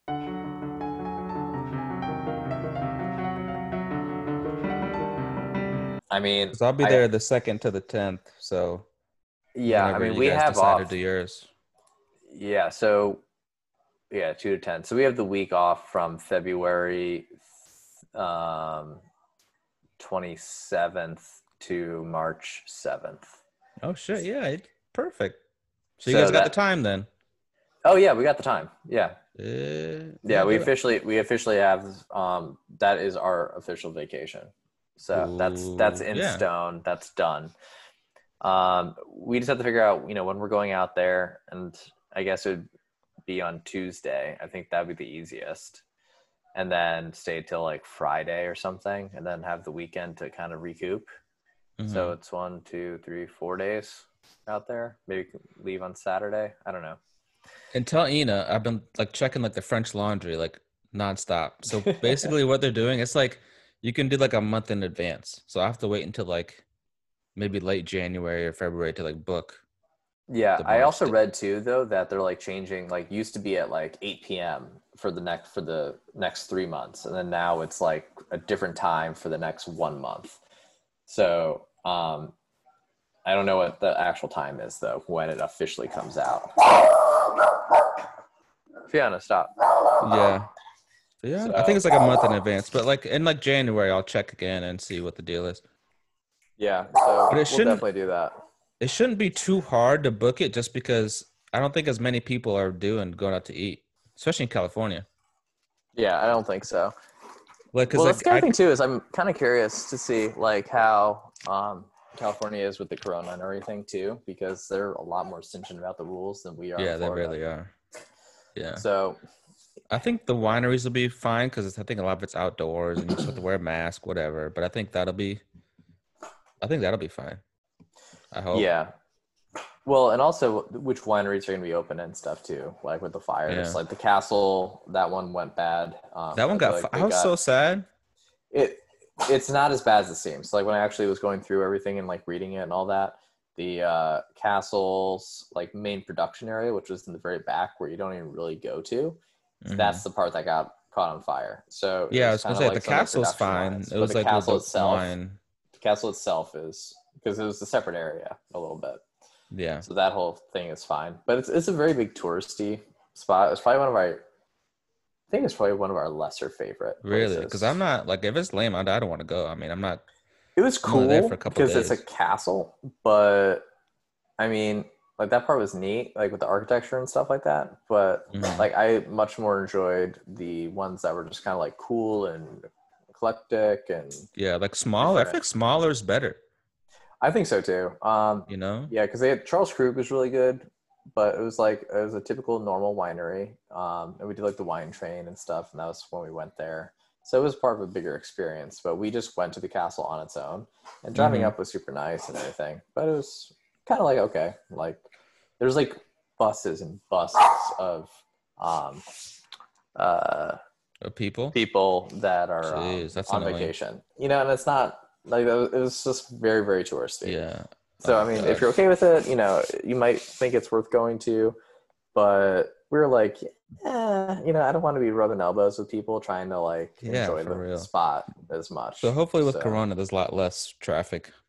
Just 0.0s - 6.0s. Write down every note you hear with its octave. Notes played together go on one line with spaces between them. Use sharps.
D3 F#5
F#3
D3
D3
D3 G#5
F#3
G#5
F#3
A5
D3
C3 A#5
C3
G#5
F#3
G5
D#3
D#3 F5
C3
E5
D#3
F5
C3
F#3 F5
F#3
F#5
F#3
F5
F#3
F#3 E5
D3
F#3
D3
D#3
G3
F#5
G3
A5
D#3
C3
G3
G3
C3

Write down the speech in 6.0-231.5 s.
I mean, I'll be I- there the second to the tenth. So yeah. I mean, we have off. to do yours. Yeah. So yeah, two to ten. So we have the week off from February um, twenty seventh to March seventh. Oh shit! Yeah, it, perfect. So you So guys got that- the time then? Oh yeah, we got the time. Yeah. Uh, Yeah, we officially we officially have um that is our official vacation. So that's that's in yeah. stone. That's done. Um we just have to figure out, you know, when we're going out there and I guess it would be on Tuesday. I think that would be the easiest. And then stay till like Friday or something and then have the weekend to kind of recoup. So Mhm. it's one, two, three, four days out there. Maybe leave on Saturday. I don't know. And tell Ina, I've been like checking like the French laundry like nonstop. So basically, what they're doing, it's like you can do like a month in advance. So I have to wait until like maybe late January or February to like book. Yeah, I also read too though that they're like changing like used to be at like 8 p.m. for the next for the next 3 months and then now it's like a different time for the next 1 month. So, um I don't know what the actual time is though when it officially comes out. Fiona, stop. Yeah. So, yeah, I think it's like a month in advance, but like in like January, I'll check again and see what the deal is. Yeah, so But it we'll shouldn't- definitely do that. It shouldn't be too hard to book it just because I don't think as many people are doing going out to eat, especially in California. Yeah, I don't think so. Like, cause well, like that's the other I, thing too is I'm kind of curious to see like how um, California is with the corona and everything too, because they're a lot more stringent about the rules than we are. yeah, they really are. Yeah, So I think the wineries will be fine because I think a lot of it's outdoors and you just have to wear a mask, whatever. But I think that'll be, I think that'll be fine. I hope. yeah. Well, and also which wineries are going to be open and stuff too, like with the fires. Yeah. Like the castle, that one went bad. Um, that one got. like I was got- so sad. it it's not as bad as it seems like when i actually was going through everything and like reading it and all that the uh castle's like main production area which was in the very back where you don't even really go to Mhm. that's the part that got caught on fire so yeah. I was gonna say like the castle's fine. lines, It was the like castle itself wine. the castle itself is because it was a separate area a little bit Yeah. so that whole thing is fine but it's, it's a very big touristy spot it's probably one of our i think it's probably one of our lesser favorite Really? Because I'm not like if it's lame, I, I don't want to go. I mean, I'm not. It was cool there for a couple because it's a castle, but I mean, like that part was neat, like with the architecture and stuff like that. But Mhm. like, I much more enjoyed the ones that were just kind of like cool and eclectic, and Yeah, like smaller. I think smaller is better. I think so too. Um, You know. yeah, because they had Charles Krug was really good, but it was like it was a typical normal winery, um, and we did like the wine train and stuff, and that was when we went there. So it was part of a bigger experience, but we just went to the castle on its own, and driving Mhm. up was super nice and everything. But it was kind of like okay, like there's like buses and buses of um, uh, people. people that are um, Jeez, that's on annoying. vacation, you know, and it's not like it was just very very touristy. Yeah. So I mean, gosh. if you're okay with it, you know, you might think it's worth going to, but we are like, eh, you know, I don't want to be rubbing elbows with people trying to like Yeah, enjoy the real. spot as much. So hopefully with So, Corona, there's a lot less traffic